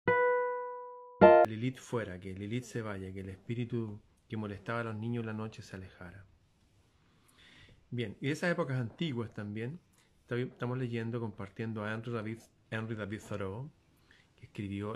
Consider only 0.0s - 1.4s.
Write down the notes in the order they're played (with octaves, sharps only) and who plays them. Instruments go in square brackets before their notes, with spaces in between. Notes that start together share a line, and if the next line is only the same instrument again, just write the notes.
[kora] B4
[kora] F4 [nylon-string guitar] A#4 D#5 A5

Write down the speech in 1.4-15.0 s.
Lilith fuera, que Lilith se vaya, que el espíritu que molestaba a los niños la noche se alejara. Bien, y de esas épocas antiguas también Estamos leyendo, compartiendo a Henry David, Henry Thoreau, que escribió